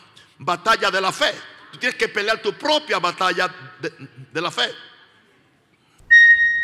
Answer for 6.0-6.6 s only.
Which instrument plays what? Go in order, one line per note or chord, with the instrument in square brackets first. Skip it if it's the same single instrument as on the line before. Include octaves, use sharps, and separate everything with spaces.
[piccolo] A#6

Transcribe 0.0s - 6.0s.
batalla de la fe. Tú tienes que pelear tu propia batalla de, de la fe.